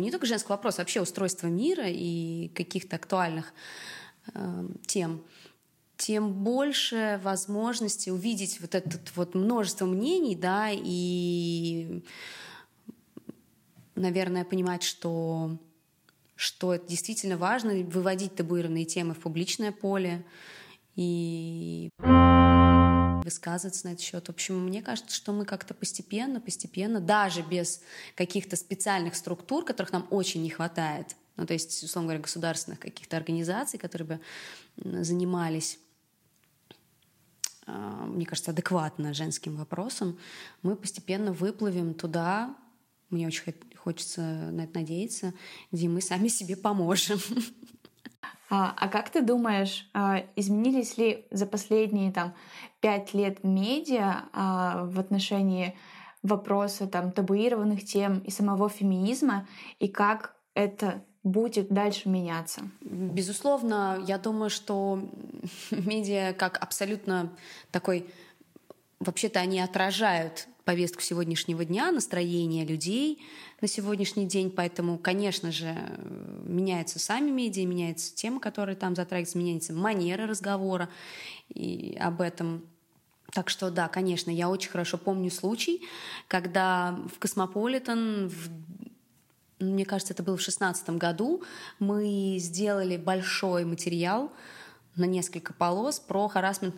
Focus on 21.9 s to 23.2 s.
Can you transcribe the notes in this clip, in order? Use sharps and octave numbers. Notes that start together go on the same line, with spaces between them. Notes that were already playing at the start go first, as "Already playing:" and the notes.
F2 C4